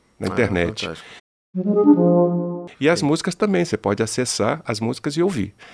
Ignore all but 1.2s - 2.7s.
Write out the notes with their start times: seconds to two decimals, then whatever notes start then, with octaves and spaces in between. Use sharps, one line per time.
1.55 F#3
1.65 G#3
1.75 G#4
1.85 D4
1.95 F3